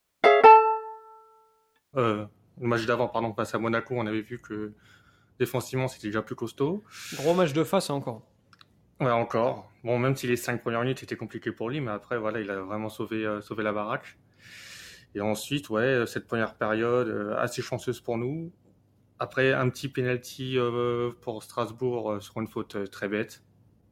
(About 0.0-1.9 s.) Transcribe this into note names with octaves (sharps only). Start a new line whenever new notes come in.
G#4 C#5 E5 F5
A4 A5